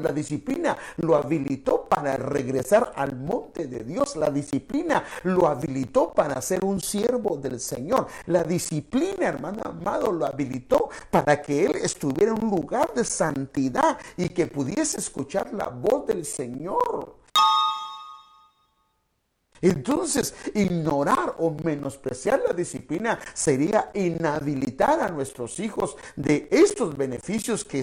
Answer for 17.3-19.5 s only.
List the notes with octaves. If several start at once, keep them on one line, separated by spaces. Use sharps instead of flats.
A5 C#6 D#6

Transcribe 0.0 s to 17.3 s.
La disciplina lo habilitó para regresar al monte de Dios. La disciplina lo habilitó para ser un siervo del Señor. La disciplina, hermano amado, lo habilitó para que él estuviera en un lugar de santidad y que pudiese escuchar la voz del Señor.